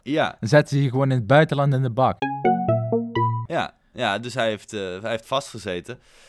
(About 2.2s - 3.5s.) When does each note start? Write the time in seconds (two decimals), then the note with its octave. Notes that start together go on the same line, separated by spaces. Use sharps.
2.22 C#3 G#5
2.44 F#3 A#3 F#5
2.68 A#2 E5
2.92 A#3
3.15 A#2 B5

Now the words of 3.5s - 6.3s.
ja, ja. Dus hij heeft, eh, hij heeft vastgezeten.